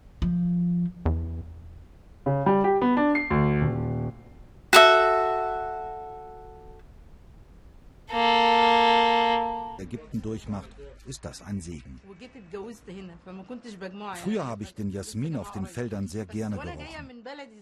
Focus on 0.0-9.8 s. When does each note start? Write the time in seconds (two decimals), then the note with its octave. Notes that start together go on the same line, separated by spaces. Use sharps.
0.22 F3
1.05 E2
2.26 C#3
2.46 G3
2.64 G4
2.81 B3
2.97 D4
3.15 C7
3.30 D2
3.61 D#1
4.73 F#4 A4 E5
8.12 A#3 A4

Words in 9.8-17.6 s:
Ägypten durchmacht, ist das ein Segen. Früher habe ich den Jasmin auf den Feldern sehr gerne gerochen.